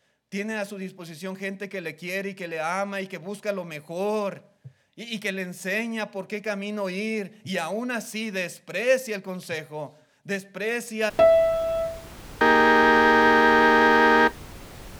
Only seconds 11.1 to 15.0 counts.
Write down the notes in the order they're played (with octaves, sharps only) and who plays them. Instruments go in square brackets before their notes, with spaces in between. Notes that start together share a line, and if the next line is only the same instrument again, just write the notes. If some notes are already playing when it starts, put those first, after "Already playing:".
[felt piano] E5
[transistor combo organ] A#3 D#4 G4 G#4 A#4